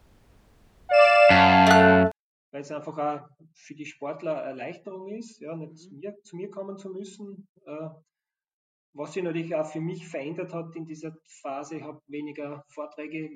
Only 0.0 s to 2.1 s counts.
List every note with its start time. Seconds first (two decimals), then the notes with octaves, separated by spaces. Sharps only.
0.91 D5 F5 E7
1.30 F#2 A5
1.67 A3 F#6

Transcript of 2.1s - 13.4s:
weil es einfach auch für die Sportler Erleichterung ist, ja, nicht mhm. zu, mir, zu mir kommen zu müssen. Äh, was sich natürlich auch für mich verändert hat in dieser Phase, ich habe weniger Vorträge,